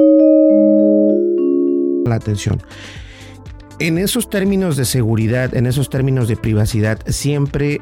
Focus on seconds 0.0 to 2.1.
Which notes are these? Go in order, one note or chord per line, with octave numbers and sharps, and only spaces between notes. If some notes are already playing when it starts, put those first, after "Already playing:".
Already playing: D#4 C#5
D#5
G#3
G#4
F4
C#4
C#4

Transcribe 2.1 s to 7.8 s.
la atención. En esos términos de seguridad, en esos términos de privacidad, siempre